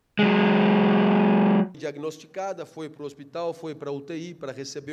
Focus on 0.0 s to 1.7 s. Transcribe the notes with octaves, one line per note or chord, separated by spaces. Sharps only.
F#3 G#3